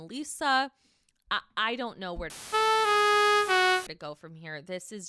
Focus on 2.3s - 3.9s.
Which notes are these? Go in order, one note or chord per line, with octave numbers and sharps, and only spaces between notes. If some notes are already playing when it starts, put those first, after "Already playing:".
A4
G#4
F#4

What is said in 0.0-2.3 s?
Lisa. I, I don't know where